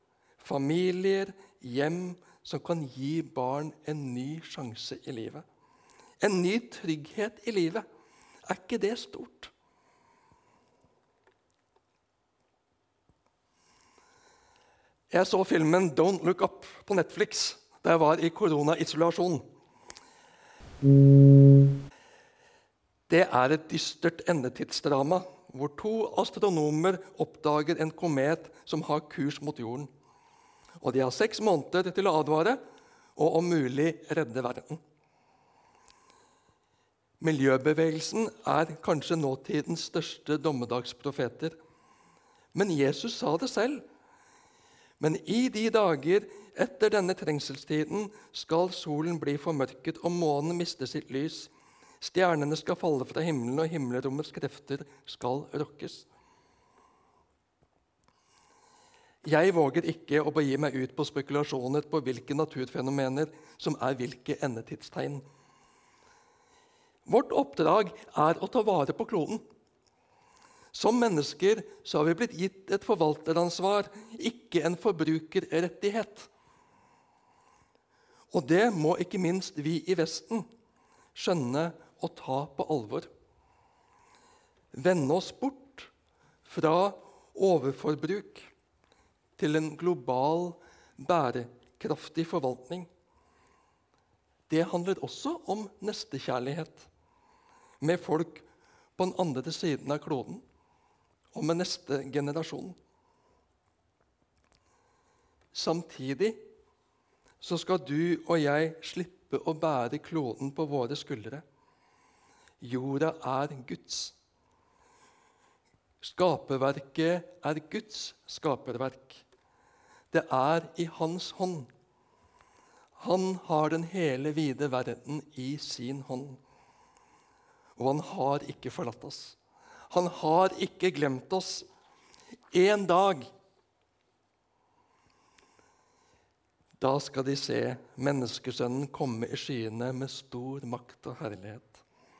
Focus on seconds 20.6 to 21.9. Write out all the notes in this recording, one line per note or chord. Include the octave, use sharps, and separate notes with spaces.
C#3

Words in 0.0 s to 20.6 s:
familier, hjem som kan gi barn en ny sjanse i livet. En ny trygghet i livet. Er ikke det stort? Jeg så filmen 'Don't Look Up' på Netflix da jeg var i koronaisolasjon.